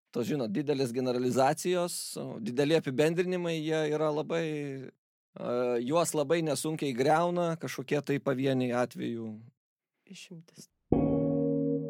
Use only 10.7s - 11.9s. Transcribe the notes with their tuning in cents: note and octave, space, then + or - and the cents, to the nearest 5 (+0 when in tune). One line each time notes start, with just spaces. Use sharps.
D#3 +0 A#3 +15 C#4 +0